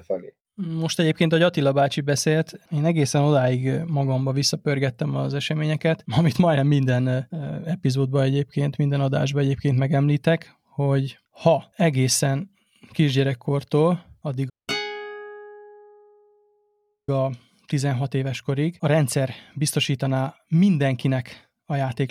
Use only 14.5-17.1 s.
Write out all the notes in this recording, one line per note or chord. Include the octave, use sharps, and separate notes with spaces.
G#4 F#5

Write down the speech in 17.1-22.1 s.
a 16 éves korig a rendszer biztosítaná mindenkinek a játék